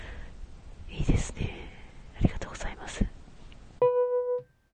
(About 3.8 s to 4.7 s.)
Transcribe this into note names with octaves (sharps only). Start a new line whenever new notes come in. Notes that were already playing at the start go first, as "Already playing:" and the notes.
B4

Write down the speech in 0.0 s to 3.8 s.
いいですね。ありがとうございます。